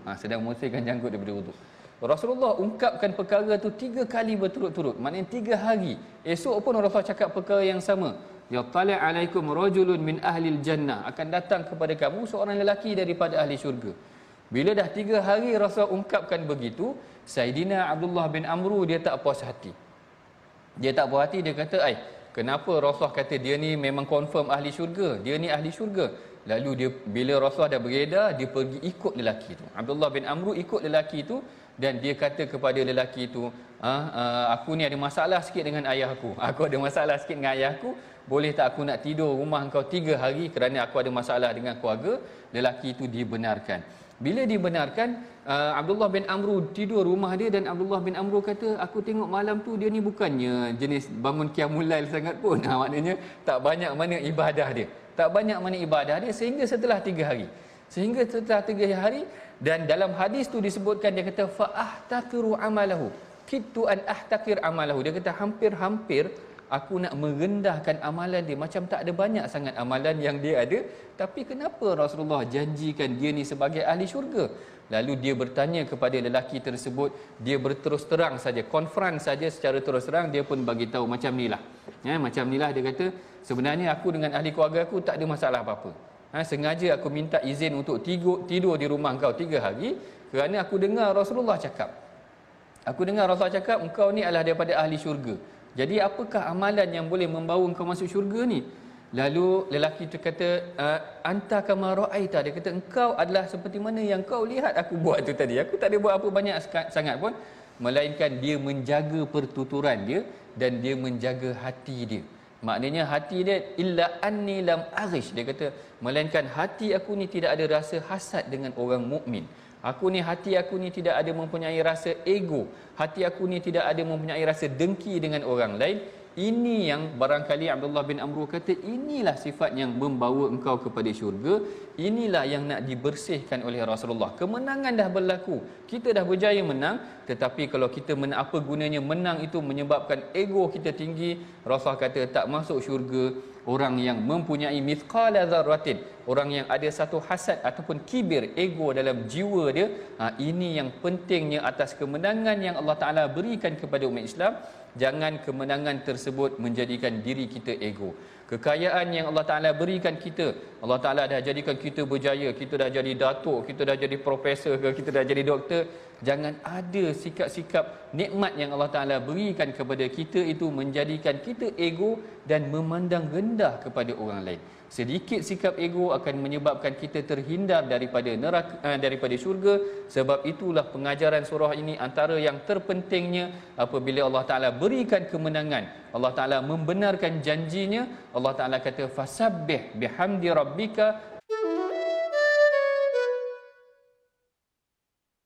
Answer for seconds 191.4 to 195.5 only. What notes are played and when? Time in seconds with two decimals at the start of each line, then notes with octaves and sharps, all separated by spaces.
191.50 A4
191.64 E4
191.77 F#4
191.90 E5
192.32 D5
192.72 C#5
193.12 B4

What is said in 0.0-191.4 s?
ha, sedang membersihkan janggut daripada wuduk Rasulullah ungkapkan perkara tu tiga kali berturut-turut. Maknanya tiga hari. Esok pun Rasulullah cakap perkara yang sama. Ya tala alaikum rajulun min ahli jannah akan datang kepada kamu seorang lelaki daripada ahli syurga. Bila dah tiga hari Rasul ungkapkan begitu Saidina Abdullah bin Amru dia tak puas hati. Dia tak puas hati dia kata ai kenapa Rasulullah kata dia ni memang confirm ahli syurga? Dia ni ahli syurga. Lalu dia bila Rasulullah dah beredar dia pergi ikut lelaki tu. Abdullah bin Amru ikut lelaki tu dan dia kata kepada lelaki tu ah, ah, aku ni ada masalah sikit dengan ayah aku. Aku ada masalah sikit dengan ayah aku. Boleh tak aku nak tidur rumah kau tiga hari kerana aku ada masalah dengan keluarga? Lelaki itu dibenarkan. Bila dibenarkan uh, Abdullah bin Amru tidur rumah dia dan Abdullah bin Amru kata aku tengok malam tu dia ni bukannya jenis bangun qiyamul lail sangat pun. Ha, maknanya tak banyak mana ibadah dia. Tak banyak mana ibadah dia sehingga setelah tiga hari. Sehingga setelah tiga hari dan dalam hadis tu disebutkan dia kata fa ahtaqiru amalahu. Kitu an ahtakir amalahu. Dia kata hampir-hampir aku nak merendahkan amalan dia. Macam tak ada banyak sangat amalan yang dia ada. Tapi kenapa Rasulullah janjikan dia ni sebagai ahli syurga? Lalu dia bertanya kepada lelaki tersebut. Dia berterus terang saja. Konfront saja secara terus terang dia pun bagi tahu macam nilah ya macam nilah dia kata sebenarnya aku dengan ahli keluarga aku tak ada masalah apa-apa. Ha, sengaja aku minta izin untuk tidur, tidur di rumah kau tiga hari kerana aku dengar Rasulullah cakap. Aku dengar Rasulullah cakap engkau ni adalah daripada ahli syurga jadi apakah amalan yang boleh membawa engkau masuk syurga ni? Lalu lelaki itu kata, ah, anta kama ra'aita. Dia kata, engkau adalah seperti mana yang kau lihat aku buat tu tadi. Aku tak ada buat apa banyak sangat pun. Melainkan dia menjaga pertuturan dia dan dia menjaga hati dia. Maknanya hati dia illa anni lam arish. Dia kata, melainkan hati aku ni tidak ada rasa hasad dengan orang mukmin. Aku ni hati aku ni tidak ada mempunyai rasa ego. Hati aku ni tidak ada mempunyai rasa dengki dengan orang lain. Ini yang barangkali Abdullah bin Amru kata inilah sifat yang membawa engkau kepada syurga. Inilah yang nak dibersihkan oleh Rasulullah. Kemenangan dah berlaku. Kita dah berjaya menang, tetapi kalau kita menang apa gunanya menang itu menyebabkan ego kita tinggi. Rasulullah kata tak masuk syurga orang yang mempunyai mithqala dzarratin orang yang ada satu hasad ataupun kibir ego dalam jiwa dia ha, ini yang pentingnya atas kemenangan yang Allah Taala berikan kepada umat Islam jangan kemenangan tersebut menjadikan diri kita ego. Kekayaan yang Allah Taala berikan kita Allah Taala dah jadikan kita berjaya kita dah jadi datuk kita dah jadi profesor ke kita dah jadi doktor jangan ada sikap-sikap nikmat yang Allah Taala berikan kepada kita itu menjadikan kita ego dan memandang rendah kepada orang lain sedikit sikap ego akan menyebabkan kita terhindar daripada neraka uh, daripada syurga. Sebab itulah pengajaran surah ini antara yang terpentingnya. Apabila Allah Taala berikan kemenangan Allah Taala membenarkan janjinya Allah Taala kata fasabbih bihamdi rabbika